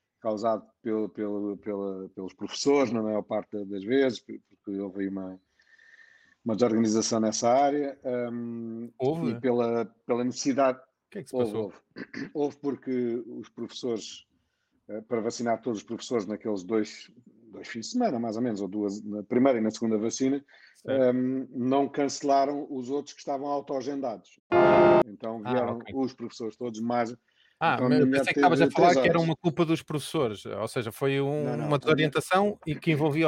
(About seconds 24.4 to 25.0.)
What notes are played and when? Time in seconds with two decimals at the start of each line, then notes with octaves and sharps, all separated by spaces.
24.52 D2 C3 F3 G#3 F4
24.73 F4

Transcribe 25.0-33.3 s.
Então Ah, vieram ok. os professores todos mais. Ah, Então, mas pensei que estavas a falar três que era horas. uma culpa dos professores, ou seja, foi um- Não, não, uma desorientação e que envolvia